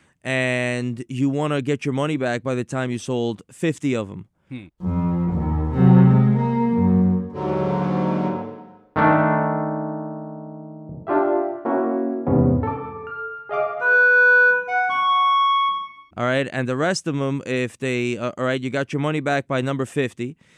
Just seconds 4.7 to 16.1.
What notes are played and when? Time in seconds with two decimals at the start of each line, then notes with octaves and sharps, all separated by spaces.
4.82 F2
5.32 D#2
5.72 C3 F#3
6.05 G#3
6.36 A#3
6.71 F#2
7.32 D#2 G#2 D3 F#3
8.96 D#3 A3 D4
11.07 D4 F4 G4 E5
11.65 A#3 C#4 E4 F#4
12.26 E2 G#2 C3 B3 C#4
12.63 A4 D6
13.07 F6
13.49 G#4 D#5 F5 D6
13.81 B4
14.68 F#5
14.90 C#6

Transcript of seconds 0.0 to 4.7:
and you want to get your money back by the time you sold 50 of them. Hmm.